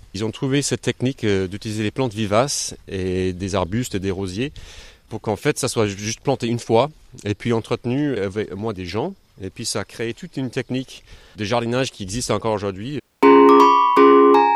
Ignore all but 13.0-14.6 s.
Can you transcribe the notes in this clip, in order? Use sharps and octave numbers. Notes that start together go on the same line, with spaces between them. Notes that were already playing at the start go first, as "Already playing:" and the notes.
C#4 F4 G#4 A#5 C6
D6
B5 C#6
C#4 F4 G#4 C6 D6
G#5 A#5